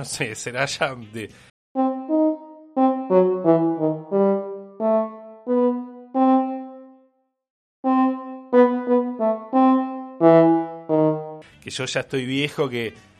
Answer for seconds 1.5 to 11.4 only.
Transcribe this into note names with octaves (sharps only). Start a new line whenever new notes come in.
C4
D#4
C4
F#3
E3
D#3
G3
A3
B3
C4
C4
B3
B3
A3
C4
E3
D#3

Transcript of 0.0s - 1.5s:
sé, será ya de